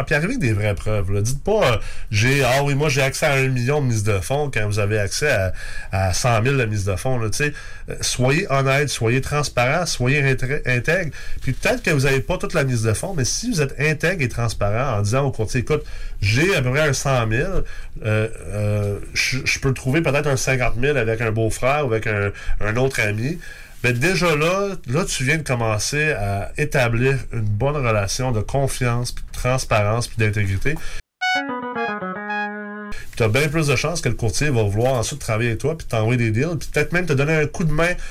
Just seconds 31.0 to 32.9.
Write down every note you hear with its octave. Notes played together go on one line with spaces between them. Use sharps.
F#5
C#4
B3
B3
A#3 G#5
G#3
F#3
G#3
G#5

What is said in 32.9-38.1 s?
Tu as bien plus de chances que le courtier va vouloir ensuite travailler avec toi, puis t'envoyer des deals, puis peut-être même te donner un coup de main